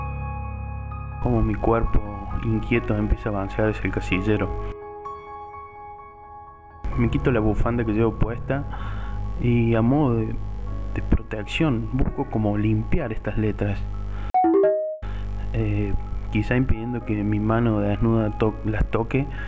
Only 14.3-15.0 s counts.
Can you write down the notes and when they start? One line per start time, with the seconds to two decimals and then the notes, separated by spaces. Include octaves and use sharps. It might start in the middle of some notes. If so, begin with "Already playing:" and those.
14.34 F#5
14.44 E4
14.54 G4
14.63 D#5